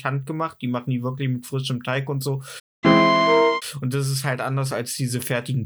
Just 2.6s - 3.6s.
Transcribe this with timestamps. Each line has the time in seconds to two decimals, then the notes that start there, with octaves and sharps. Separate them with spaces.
2.85 E3 G#3 C4 E4 C6
3.26 A#4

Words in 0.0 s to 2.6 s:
handgemacht, die machen die wirklich mit frischem Teig und so.